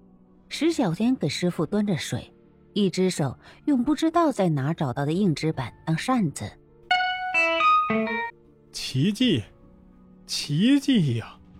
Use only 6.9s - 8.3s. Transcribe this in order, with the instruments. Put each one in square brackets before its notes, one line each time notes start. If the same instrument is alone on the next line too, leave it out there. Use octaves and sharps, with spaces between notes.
[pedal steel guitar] F#5
E4
D#6
A3
A#4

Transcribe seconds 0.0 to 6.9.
石小天给师傅端着水，一只手用不知道在哪找到的硬纸板当扇子。